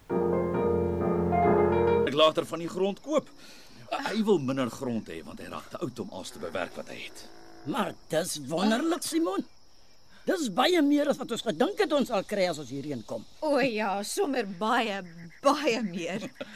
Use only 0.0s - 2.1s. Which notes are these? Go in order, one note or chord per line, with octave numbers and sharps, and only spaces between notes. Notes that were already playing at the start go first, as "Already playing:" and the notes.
F1 F2 F3 G#3 A#4
C5
F1 F2 F3 G#3 A#4
F1 F2 F3 G#3
F4
F1 F2 F3 G#3 G#4
G#4
A#4
G#3 A#4